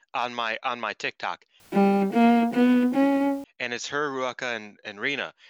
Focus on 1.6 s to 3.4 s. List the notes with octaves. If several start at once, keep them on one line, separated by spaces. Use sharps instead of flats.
G3
A#3
B3
C#4